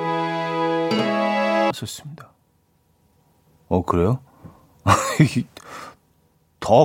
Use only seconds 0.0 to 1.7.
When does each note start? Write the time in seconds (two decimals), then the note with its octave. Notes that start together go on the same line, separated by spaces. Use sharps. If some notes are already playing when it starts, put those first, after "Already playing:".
Already playing: E3 E4 G#4 B4
0.91 A3
0.99 G#3 E4 G#4 C#5 E5